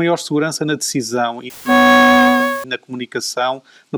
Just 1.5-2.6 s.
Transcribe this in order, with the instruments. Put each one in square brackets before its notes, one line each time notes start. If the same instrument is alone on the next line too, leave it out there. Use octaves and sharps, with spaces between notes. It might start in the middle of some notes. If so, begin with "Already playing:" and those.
[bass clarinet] B3 [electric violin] C#5